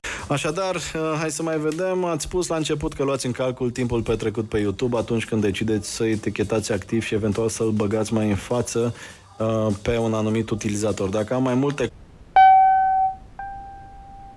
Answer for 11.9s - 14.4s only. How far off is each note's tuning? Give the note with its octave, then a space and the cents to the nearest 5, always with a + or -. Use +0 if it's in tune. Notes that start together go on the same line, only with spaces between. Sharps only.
G5 -45
G5 +10